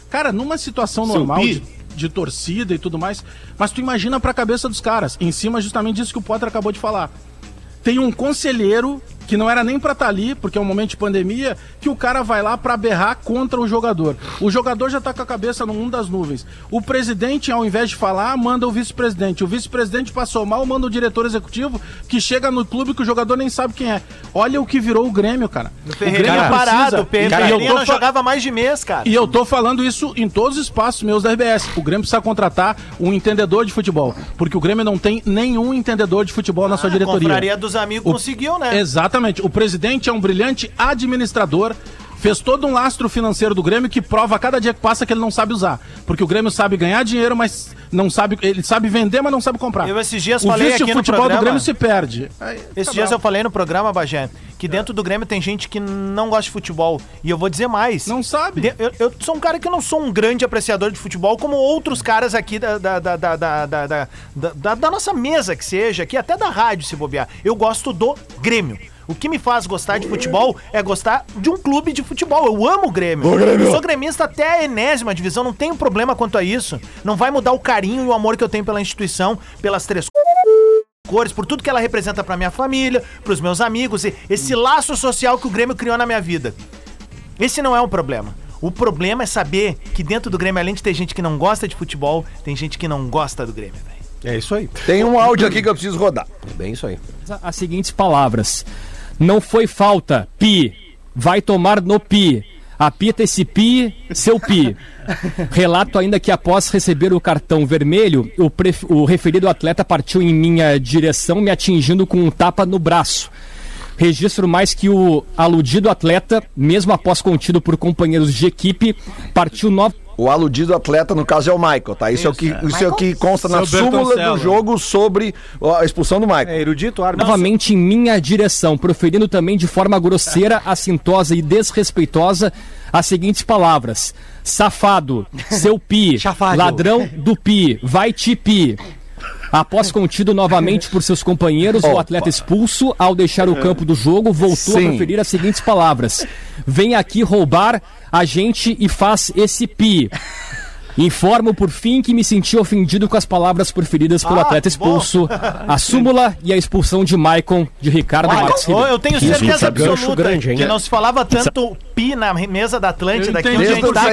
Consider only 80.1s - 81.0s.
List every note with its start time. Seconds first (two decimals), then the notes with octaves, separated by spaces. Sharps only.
80.15 D5
80.25 F5
80.35 F#5
80.45 A4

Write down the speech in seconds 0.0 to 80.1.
Cara, numa situação Seu normal de, de torcida e tudo mais, mas tu imagina pra cabeça dos caras, em cima justamente disso que o Potter acabou de falar. Tem um conselheiro que não era nem pra estar ali, porque é um momento de pandemia, que o cara vai lá pra berrar contra o jogador. O jogador já tá com a cabeça no mundo das nuvens. O presidente, ao invés de falar, manda o vice-presidente. O vice-presidente passou mal, manda o diretor executivo, que chega no clube que o jogador nem sabe quem é. Olha o que virou o Grêmio, cara. O Grêmio parado, o Pe- Cara, eu Ferreirinha tô não jogava mais de mês, cara. e eu tô falando isso em todos os espaços meus da RBS. O Grêmio precisa contratar um entendedor de futebol. Porque o Grêmio não tem nenhum entendedor de futebol na sua A diretoria. confraria dos amigos O- conseguiu, né? Exatamente. O presidente é um brilhante administrador. Fez todo um lastro financeiro do Grêmio que prova a cada dia que passa que ele não sabe usar. Porque o Grêmio sabe ganhar dinheiro, mas não sabe. Ele sabe vender, mas não sabe comprar. Eu esses dias o falei aqui no futebol programa- do Grêmio se perde. Aí, Esses tá dias eu falei no programa, Bagé, que dentro do Grêmio tem gente que não gosta de futebol. E eu vou dizer mais. Não sabe. De- Eu, eu sou um cara que não sou um grande apreciador de futebol, como outros caras aqui da, da, da, da, da, da, da- da- da nossa mesa que seja, aqui até da rádio se bobear. Eu gosto do Grêmio. O que me faz gostar de futebol é gostar de um clube de futebol. Eu amo o Grêmio. Eu sou gremista até a enésima divisão, não tenho problema quanto a isso. Não vai mudar o carinho e o amor que eu tenho pela instituição, pelas três